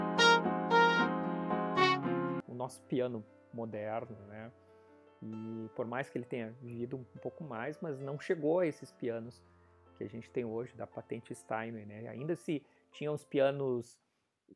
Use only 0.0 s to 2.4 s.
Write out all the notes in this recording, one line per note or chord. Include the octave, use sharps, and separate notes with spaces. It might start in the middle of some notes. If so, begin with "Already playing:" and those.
Already playing: F3 G#3 C4 D#4 F#4
F3 A#4
G#3 C4 D#4 F#4
F3 A#4
G#3 C4 D#4 F#4
F3
G#3 C4 D#4 F#4
C#3 F#4
F3 C4 F4